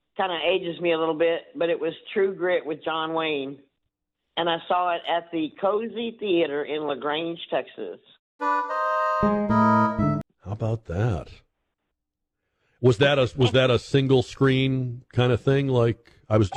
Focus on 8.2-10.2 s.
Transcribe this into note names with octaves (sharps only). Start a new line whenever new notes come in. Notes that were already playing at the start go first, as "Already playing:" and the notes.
D4 B4
C5 D#5 A#5
G#3
A2 E4 A#4 D#5
G#2 D3 E5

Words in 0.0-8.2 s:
kind of ages me a little bit, but it was True Grit with John Wayne. And I saw it at the Cozy Theater in LaGrange, Texas.